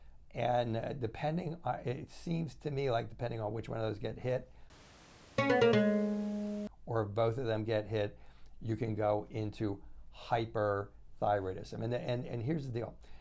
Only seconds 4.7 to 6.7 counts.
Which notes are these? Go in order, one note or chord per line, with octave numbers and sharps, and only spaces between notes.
C#4
B3
A#3
G#3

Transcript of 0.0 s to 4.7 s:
And uh, depending, uh, it seems to me like depending on which one of those get hit,